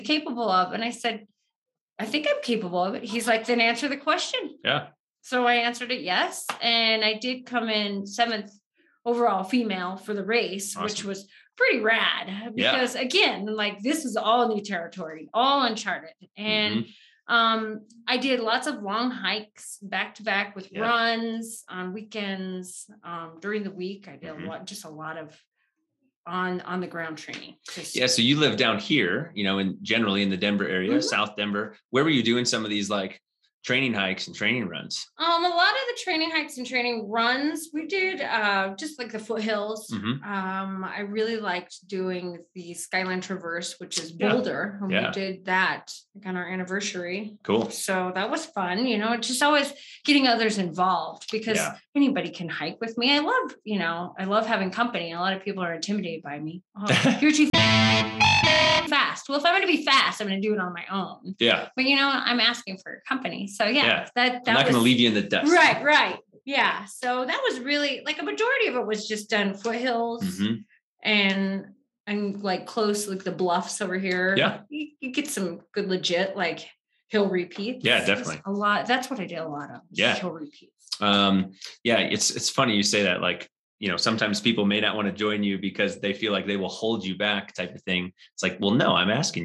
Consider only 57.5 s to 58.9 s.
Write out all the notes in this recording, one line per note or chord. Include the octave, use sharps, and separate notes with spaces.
A3 E4
G#5 A5
E4 D#5